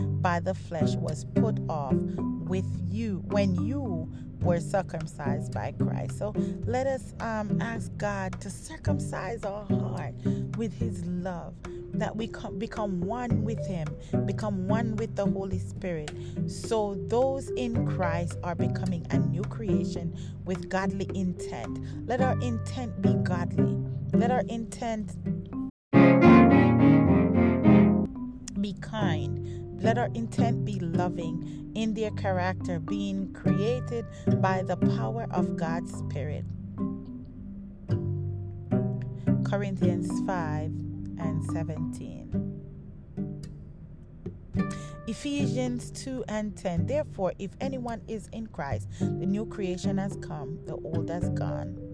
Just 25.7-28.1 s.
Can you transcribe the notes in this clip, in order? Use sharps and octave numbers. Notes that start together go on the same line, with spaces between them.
C3 F3 G#3 C#4
F2 D#3 A#3 C#4 F4
A#2 G3 C#4
D#3 G#3 C#4
F2 C3 G3
F2 C3 F3 A#3
F2 C3 F3 G#3 D#4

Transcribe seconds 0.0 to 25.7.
by the flesh was put off with you when you were circumcised by Christ. So let us um, ask God to circumcise our heart with His love, that we come, become one with Him, become one with the Holy Spirit. So those in Christ are becoming a new creation with godly intent. Let our intent be godly. Let our intent